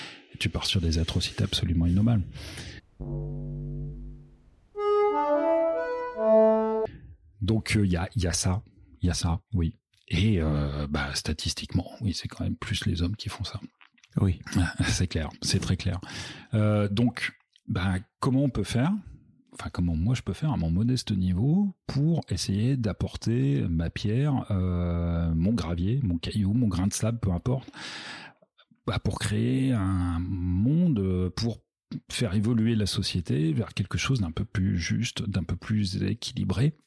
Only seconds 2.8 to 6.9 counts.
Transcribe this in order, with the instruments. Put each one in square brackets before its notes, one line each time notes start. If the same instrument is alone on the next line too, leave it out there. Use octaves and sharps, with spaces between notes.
[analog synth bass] G1
[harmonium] G#4
D4
E4
B4
A3